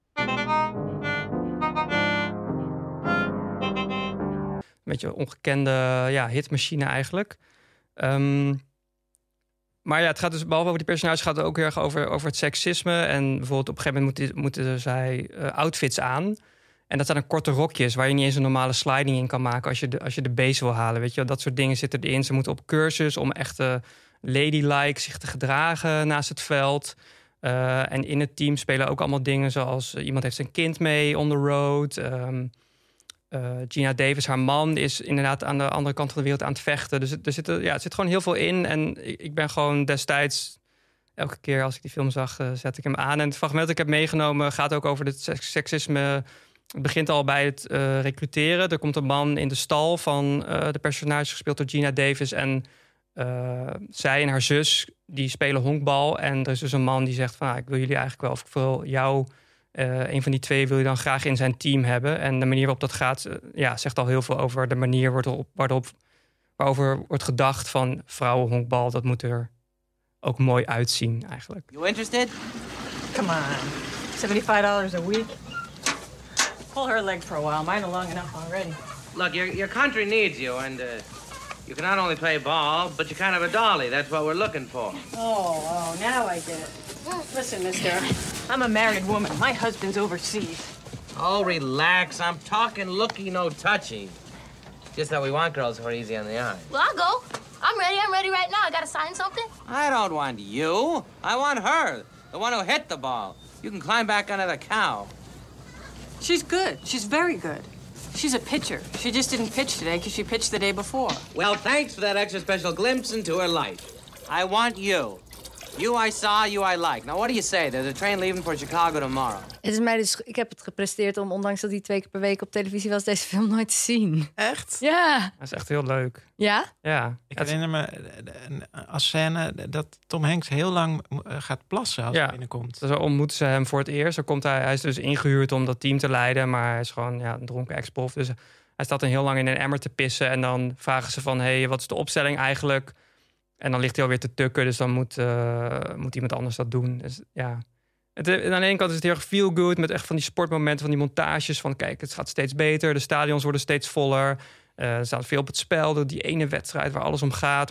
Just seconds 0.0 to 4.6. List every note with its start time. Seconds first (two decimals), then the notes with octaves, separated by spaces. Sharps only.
0.17 C2 B2 G#3 D4
0.28 C4
0.36 D4
0.47 D#4
0.74 G#1 G2 D3 G#3
1.03 D4
1.32 D2 D3 F3 B3
1.62 D#4
1.76 D#4
1.90 G#2 F3 G#3 D4
2.47 F2 C3 D#3
3.04 G1 G2 F3 G#3 C4 F4
3.62 G#1 G#2 G3 C4
3.76 C4
3.90 C4
4.19 D2 D3 G3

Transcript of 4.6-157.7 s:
beetje ongekende ja, hitmachine eigenlijk. Um, maar ja, het gaat dus behalve over die personages, gaat het ook heel erg over, over het seksisme. En bijvoorbeeld op een gegeven moment moeten, zij uh, outfits aan. En dat zijn dan korte rokjes waar je niet eens een normale sliding in kan maken als je de, als je de base wil halen. Weet je, dat soort dingen zitten erin. Ze moeten op cursus om echt uh, ladylike zich te gedragen naast het veld. Uh, en in het team spelen ook allemaal dingen zoals iemand heeft zijn kind mee on the road. Um, uh, Gina Davis, haar man, is inderdaad aan de andere kant van de wereld aan het vechten. Dus er zit, ja, zit gewoon heel veel in. En ik ben gewoon destijds, elke keer als ik die film zag, zet ik hem aan. En het fragment dat ik heb meegenomen gaat ook over het seksisme. Het begint al bij het recruteren. Er komt een man in de stal van de personages gespeeld door Gina Davis. En uh, zij en haar zus die spelen honkbal. En er is dus een man die zegt van... Ah, ik wil jullie eigenlijk wel, of ik wil jou... Uh, een van die twee wil je dan graag in zijn team hebben. En de manier waarop dat gaat... Uh, ja, zegt al heel veel over de manier waarop, waarop, waarover wordt gedacht... van vrouwenhonkbal, dat moet er ook mooi uitzien eigenlijk. You interested? Come on. $75 a week? Pull her leg for a while. Mine are long enough already. Look, your, your country needs you, and... Uh... You can not only play ball, but you're kind of a dolly. That's what we're looking for. Oh, oh, now I get it. Listen, mister, I'm a married woman. My husband's overseas. Oh, relax. I'm talking looky, no touchy. Just that we want girls who are easy on the eye. Well, I'll go. I'm ready. I'm ready right now. I gotta sign something. I don't want you. I want her. The one who hit the ball. You can climb back under the cow. She's good. She's very good. She's a pitcher. She just didn't pitch today because she pitched the day before. Well, thanks for that extra special glimpse into her life. I want you. You I saw, you I like. Now, what do you say? There's a train leaving for Chicago tomorrow. Het is mij dus, ik heb het gepresteerd om, ondanks dat die twee keer per week op televisie was, deze film nooit te zien. Echt? Ja. Dat is echt heel leuk. Ja? Ja. Ik herinner me als scène dat Tom Hanks heel lang gaat plassen als ja. hij binnenkomt. Zo ontmoeten ze hem voor het eerst. Zo komt hij, hij is dus ingehuurd om dat team te leiden, maar hij is gewoon ja, een dronken ex-prof. Dus hij staat dan heel lang in een emmer te pissen en dan vragen ze van, hé, hey, wat is de opstelling eigenlijk? En dan ligt hij alweer te tukken, dus dan moet, uh, moet iemand anders dat doen. Dus ja, het, aan de ene kant is het heel erg feel good met echt van die sportmomenten, van die montages van kijk, het gaat steeds beter, de stadions worden steeds voller. Uh, er staat veel op het spel, die ene wedstrijd waar alles om gaat.